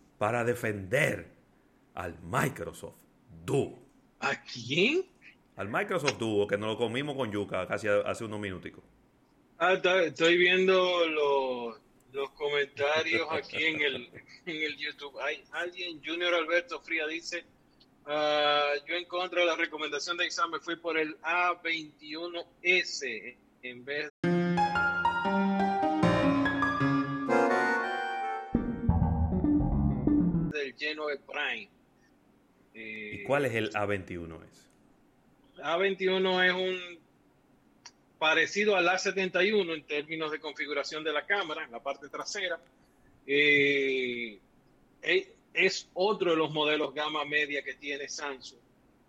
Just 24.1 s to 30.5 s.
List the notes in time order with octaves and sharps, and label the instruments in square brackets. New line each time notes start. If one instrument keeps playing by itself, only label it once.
[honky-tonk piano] F3
G#5
F6
A#5
G3
G4
D#4
A#1
C#4
G#6
D6
C#3
[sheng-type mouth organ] A#3 B3 C#4 F4 C5
F#4 A#4 B4 D#5 A5 C#6
G5
A4
[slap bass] A#3
E2
D#2
F#3
D4
F1
C#2
B2
D4
F3
E3